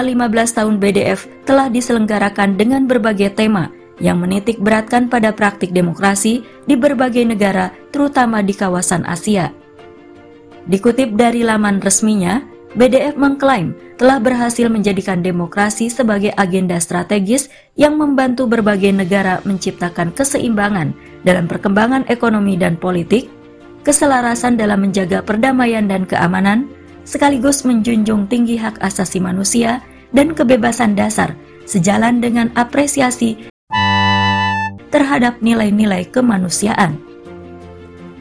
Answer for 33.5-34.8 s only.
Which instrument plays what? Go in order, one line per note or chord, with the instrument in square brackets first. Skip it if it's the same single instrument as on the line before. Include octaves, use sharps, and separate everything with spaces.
[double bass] G2 [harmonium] A5 [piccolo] B5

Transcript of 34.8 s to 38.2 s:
terhadap nilai-nilai kemanusiaan.